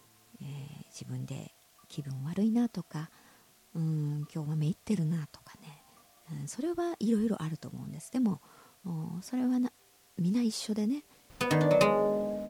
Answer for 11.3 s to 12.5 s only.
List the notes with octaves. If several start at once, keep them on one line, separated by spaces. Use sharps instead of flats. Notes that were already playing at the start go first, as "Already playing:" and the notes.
B3
D#3
D4
F#3
G#3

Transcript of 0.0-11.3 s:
えー、自分で気分悪いなとかうん今日はめいってるなとかねうん、それはいろいろあると思うんです。でもそれはな皆一緒でね